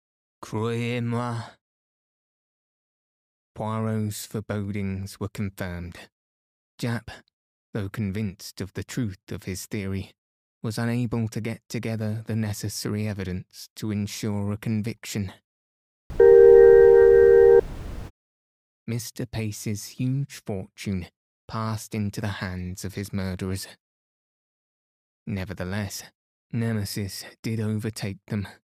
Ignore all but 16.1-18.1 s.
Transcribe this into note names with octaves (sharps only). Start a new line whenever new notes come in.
G4 A#4